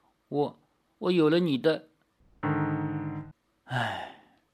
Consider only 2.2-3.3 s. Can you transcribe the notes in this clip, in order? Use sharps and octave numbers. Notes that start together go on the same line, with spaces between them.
G#2 D3 D#3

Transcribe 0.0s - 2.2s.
我我有了你的，